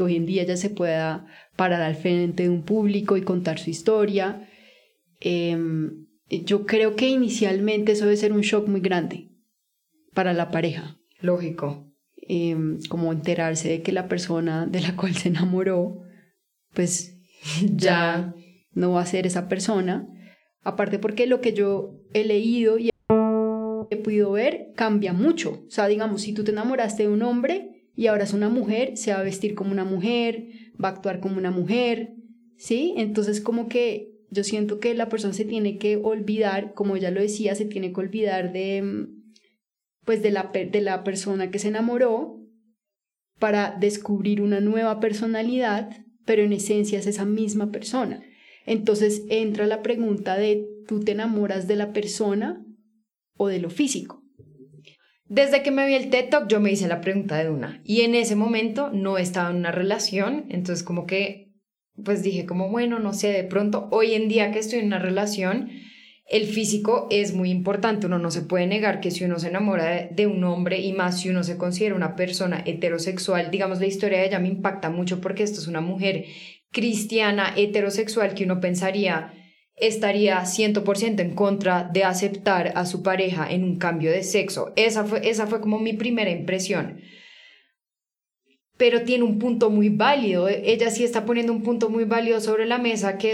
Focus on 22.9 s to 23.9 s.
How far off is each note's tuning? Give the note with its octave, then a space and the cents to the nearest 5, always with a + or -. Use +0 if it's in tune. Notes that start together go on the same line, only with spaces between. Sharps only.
A3 +0 A4 -10